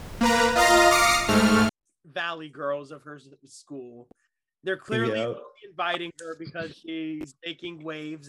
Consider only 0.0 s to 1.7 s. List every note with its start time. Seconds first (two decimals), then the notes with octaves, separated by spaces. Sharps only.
0.21 A#3 B4 A#5
0.55 F4 D#5 F5 A#5 A#6
0.90 D6 D#6 F6 A#6 C7 C#7
1.28 G#2 A3 F6